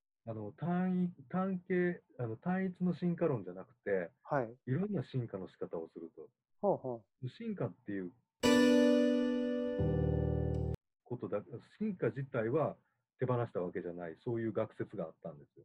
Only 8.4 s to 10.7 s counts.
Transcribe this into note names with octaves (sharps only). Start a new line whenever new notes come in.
B3 D4 A#4 B4
D#1